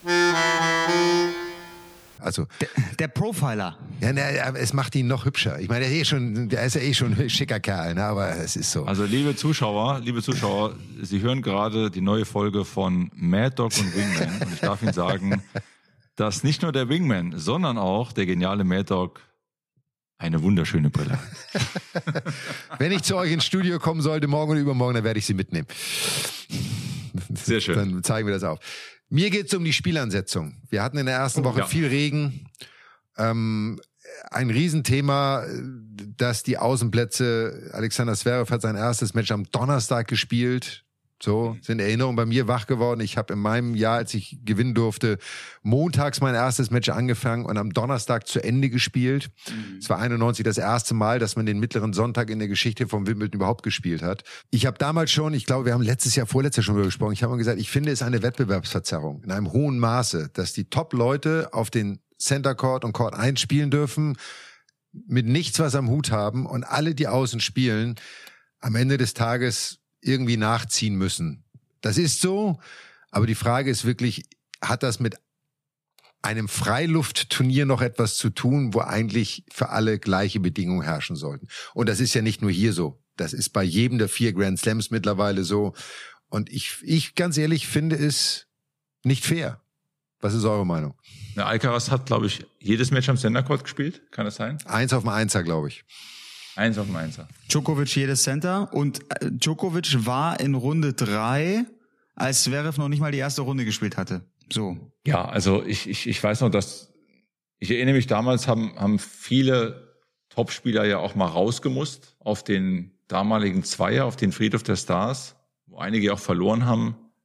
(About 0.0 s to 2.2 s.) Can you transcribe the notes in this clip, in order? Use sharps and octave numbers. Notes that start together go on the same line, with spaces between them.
F3
E3
E3
F3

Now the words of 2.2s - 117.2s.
Also der, der Profiler. Ja, ne, es macht ihn noch hübscher. Ich meine, der ist, eh schon, der ist ja eh schon ein schicker Kerl, ne? aber es ist so. Also liebe Zuschauer, liebe Zuschauer, Sie hören gerade die neue Folge von Mad Dog und Wingman und ich darf Ihnen sagen, dass nicht nur der Wingman, sondern auch der geniale Mad Dog eine wunderschöne Brille hat. Wenn ich zu euch ins Studio kommen sollte, morgen oder übermorgen, dann werde ich sie mitnehmen. Sehr schön. Dann zeigen wir das auf. Mir geht es um die Spielansetzung. Wir hatten in der ersten oh, Woche ja. viel Regen. Ähm, ein Riesenthema, dass die Außenplätze, Alexander Zverev hat sein erstes Match am Donnerstag gespielt. So sind Erinnerungen bei mir wach geworden. Ich habe in meinem Jahr, als ich gewinnen durfte, montags mein erstes Match angefangen und am Donnerstag zu Ende gespielt. Mhm. Es war 91 das erste Mal, dass man den mittleren Sonntag in der Geschichte vom Wimbledon überhaupt gespielt hat. Ich habe damals schon, ich glaube, wir haben letztes Jahr, vorletztes Jahr schon darüber gesprochen, ich habe mal gesagt, ich finde es eine Wettbewerbsverzerrung in einem hohen Maße, dass die Top-Leute auf den Center Court und Court 1 spielen dürfen, mit nichts was am Hut haben und alle, die außen spielen, am Ende des Tages irgendwie nachziehen müssen. Das ist so, aber die Frage ist wirklich, hat das mit einem Freiluftturnier noch etwas zu tun, wo eigentlich für alle gleiche Bedingungen herrschen sollten? Und das ist ja nicht nur hier so. Das ist bei jedem der vier Grand Slams mittlerweile so. Und ich, ich ganz ehrlich finde es nicht fair. Was ist eure Meinung? Der Alcaraz hat, glaube ich, jedes Match am Center Court gespielt. Kann das sein? Eins auf dem Einser, glaube ich. Eins auf dem Einser. Djokovic jedes Center und äh, Djokovic war in Runde drei, als Zverev noch nicht mal die erste Runde gespielt hatte. So. Ja, also ich, ich, ich weiß noch, dass ich erinnere mich damals haben, haben viele Topspieler ja auch mal rausgemusst auf den damaligen Zweier, auf den Friedhof der Stars, wo einige auch verloren haben.